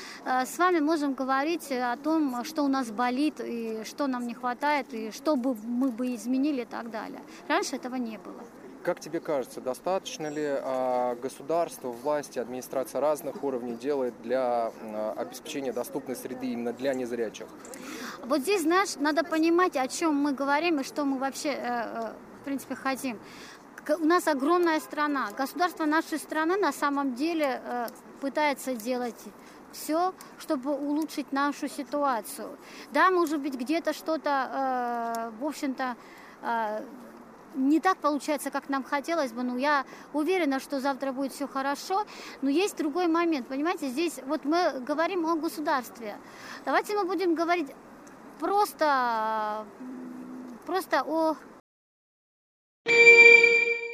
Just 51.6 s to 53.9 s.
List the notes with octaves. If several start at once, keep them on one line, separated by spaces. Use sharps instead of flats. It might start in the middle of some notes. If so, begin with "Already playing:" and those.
A#4 D7